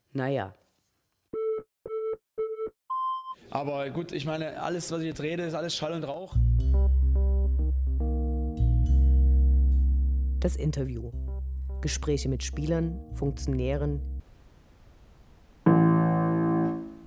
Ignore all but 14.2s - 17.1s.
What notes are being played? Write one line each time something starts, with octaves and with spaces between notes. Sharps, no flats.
A1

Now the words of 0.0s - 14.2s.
Naja. Aber gut, ich meine, alles, was ich jetzt rede, ist alles Schall und Rauch. Das Interview. Gespräche mit Spielern, Funktionären,